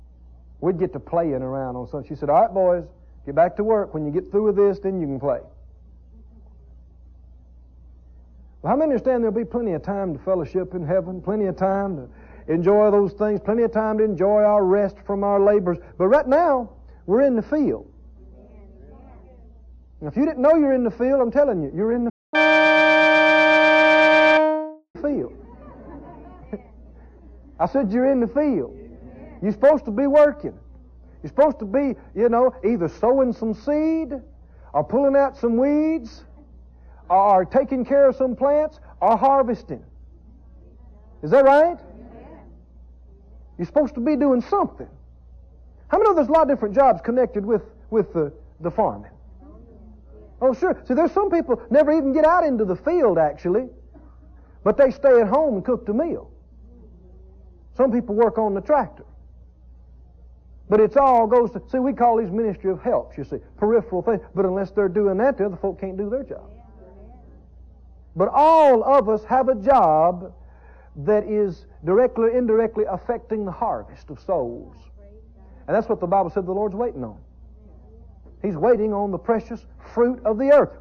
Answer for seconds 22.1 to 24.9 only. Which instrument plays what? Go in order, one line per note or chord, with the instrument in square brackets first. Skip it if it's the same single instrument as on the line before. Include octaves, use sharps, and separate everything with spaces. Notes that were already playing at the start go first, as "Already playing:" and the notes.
[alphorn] D#4 [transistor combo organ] D5 G5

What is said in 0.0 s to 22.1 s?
We'd get to playing around on something. She said, All right, boys, get back to work. When you get through with this, then you can play. Well, how many understand there'll be plenty of time to fellowship in heaven, plenty of time to enjoy those things, plenty of time to enjoy our rest from our labors. But right now, we're in the field. And if you didn't know you're in the field, I'm telling you, you're in the